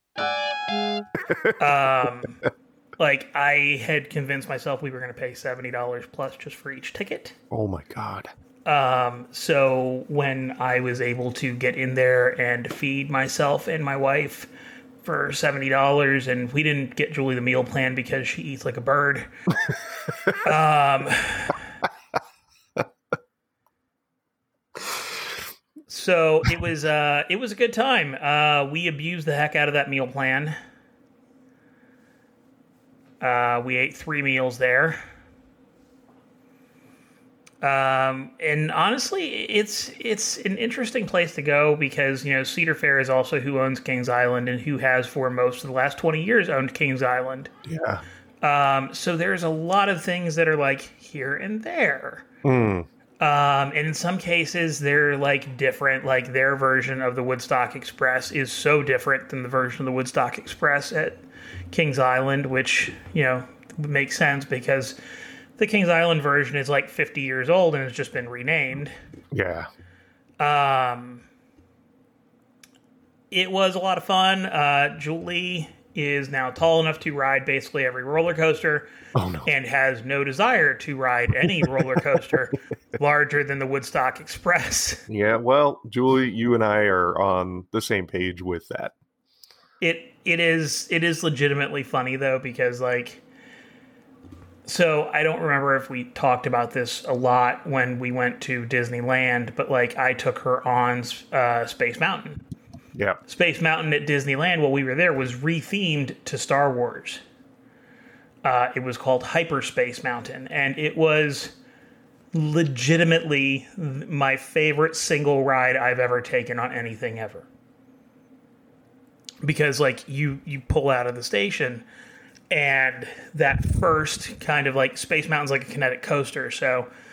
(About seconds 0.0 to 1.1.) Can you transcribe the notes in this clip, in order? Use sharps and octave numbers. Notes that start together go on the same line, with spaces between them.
D5 F#5 G#5 E6 F#6
G#3 F5